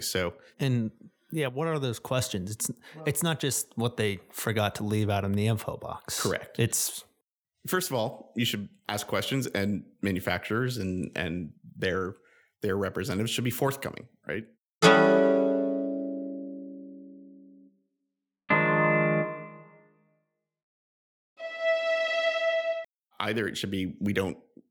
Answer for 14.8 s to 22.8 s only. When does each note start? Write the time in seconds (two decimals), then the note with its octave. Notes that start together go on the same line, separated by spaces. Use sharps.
14.82 G3 C#4 E4 F#4 G#4 A4
18.50 D#3 F3 G#3 D4
21.44 E5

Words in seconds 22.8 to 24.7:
either it should be we don't